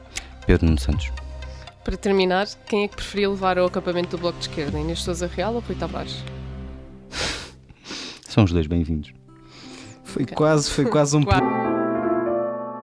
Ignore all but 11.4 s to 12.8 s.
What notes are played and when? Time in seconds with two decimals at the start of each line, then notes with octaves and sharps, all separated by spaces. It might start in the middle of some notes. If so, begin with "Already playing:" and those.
Already playing: B2 A3 C4 G4
11.64 E4
11.95 F4
12.03 E4
12.11 F4
12.26 D5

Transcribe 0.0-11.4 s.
Pedro Nuno Santos. Para terminar, quem é que preferia levar ao acampamento do Bloco de Esquerda? Inês Souza Real ou Rui Tavares? São os dois bem-vindos. Foi quase, foi quase um quase.